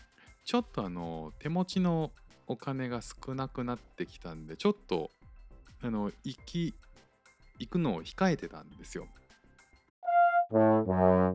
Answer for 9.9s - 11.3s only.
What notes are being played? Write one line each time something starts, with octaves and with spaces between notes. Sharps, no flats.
F5
A2
F#2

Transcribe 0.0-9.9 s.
ちょっとあの手持ちのお金が少なくなってきたんでちょっとあの行き行くのを控えてたんですよ。